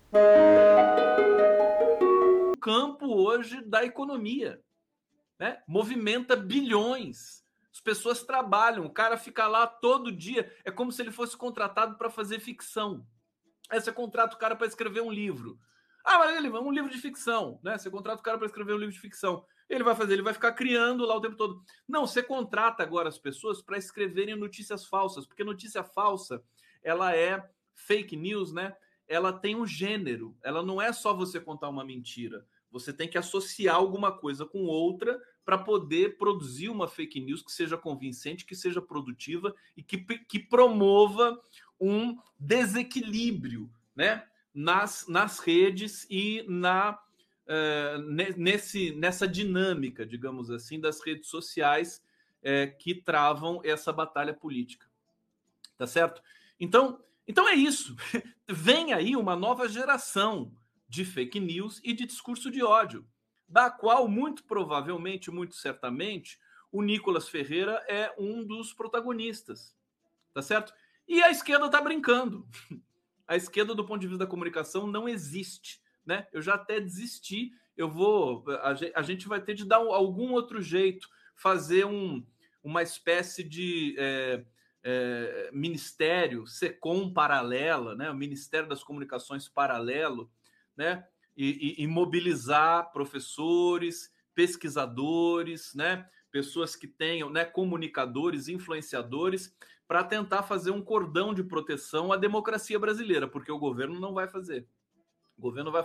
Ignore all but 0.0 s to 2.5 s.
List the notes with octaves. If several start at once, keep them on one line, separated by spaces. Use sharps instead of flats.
G#3 G#4
D#4
B4
F#5
B4
G#4
D#5
G#5
A#4
F#4
E5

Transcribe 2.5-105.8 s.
campo hoje da economia. Né? Movimenta bilhões. As pessoas trabalham, o cara fica lá todo dia. É como se ele fosse contratado para fazer ficção. Aí você contrata o cara para escrever um livro. Ah, mas ele um livro de ficção, né? Você contrata o cara para escrever um livro de ficção. Ele vai fazer, ele vai ficar criando lá o tempo todo. Não, você contrata agora as pessoas para escreverem notícias falsas, porque notícia falsa, ela é fake news, né? ela tem um gênero. Ela não é só você contar uma mentira. Você tem que associar alguma coisa com outra para poder produzir uma fake news que seja convincente, que seja produtiva e que, que promova um desequilíbrio né? nas, nas redes e na, uh, nesse, nessa dinâmica, digamos assim, das redes sociais uh, que travam essa batalha política. Tá certo? Então, então é isso. Vem aí uma nova geração de fake news e de discurso de ódio, da qual muito provavelmente, muito certamente, o Nicolas Ferreira é um dos protagonistas. Tá certo? E a esquerda está brincando. A esquerda, do ponto de vista da comunicação, não existe. Né? Eu já até desisti. Eu vou. A gente vai ter de dar algum outro jeito, fazer um, uma espécie de é, é, ministério, SECOM paralela, né? o Ministério das Comunicações paralelo, né? e, e, e mobilizar professores, pesquisadores, né? pessoas que tenham, né, comunicadores, influenciadores, para tentar fazer um cordão de proteção à democracia brasileira, porque o governo não vai fazer. O governo vai